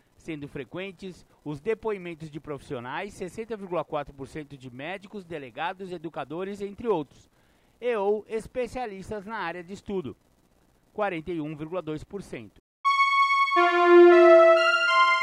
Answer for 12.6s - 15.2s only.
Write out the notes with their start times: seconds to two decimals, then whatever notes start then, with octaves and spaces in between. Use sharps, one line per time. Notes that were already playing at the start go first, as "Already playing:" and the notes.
12.85 C#6
13.20 C#6
13.56 F4
14.11 E5
14.56 F6
14.87 C6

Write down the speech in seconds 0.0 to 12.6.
sendo frequentes os depoimentos de profissionais, 60,4% de médicos, delegados, educadores, entre outros, e ou especialistas na área de estudo, 41,2%,